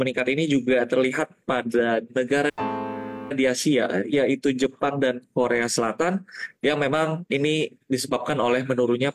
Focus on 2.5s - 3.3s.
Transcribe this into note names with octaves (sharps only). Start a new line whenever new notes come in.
A2 G#3 C4 A5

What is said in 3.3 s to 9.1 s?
di Asia, yaitu Jepang dan Korea Selatan, yang memang ini disebabkan oleh menurunnya